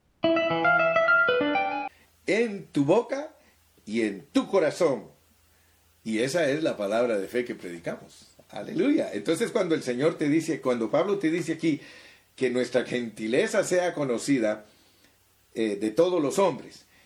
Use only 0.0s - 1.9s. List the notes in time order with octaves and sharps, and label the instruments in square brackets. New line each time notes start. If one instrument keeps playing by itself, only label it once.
[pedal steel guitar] E4
E5
E3
F5
E5
E5
F6
B4
D4
G5
G#5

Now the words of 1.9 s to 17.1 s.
en tu boca y en tu corazón. Y esa es la palabra de fe que predicamos. Aleluya. Entonces cuando el Señor te dice, cuando Pablo te dice aquí que nuestra gentileza sea conocida eh, de todos los hombres